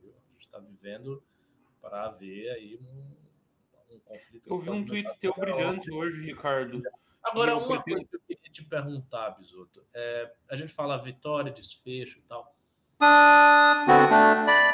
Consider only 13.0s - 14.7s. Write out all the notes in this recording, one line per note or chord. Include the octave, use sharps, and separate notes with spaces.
D4 D#6
D3 B3 C4 F#4
A3 D4
D5 B5